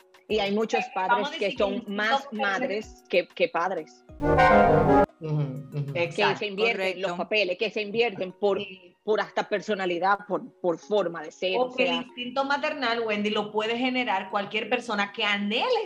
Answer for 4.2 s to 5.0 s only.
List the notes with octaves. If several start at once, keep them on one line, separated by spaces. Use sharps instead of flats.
D#2 D#3 F3 D4
C5 F#5 G5 A#5 C6
G#3 B3 F5
D2 G2 D#3 B3
G3 C#4 G#4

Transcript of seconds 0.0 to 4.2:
Y hay muchos padres que son el más instinto maternal- madres que, que padres,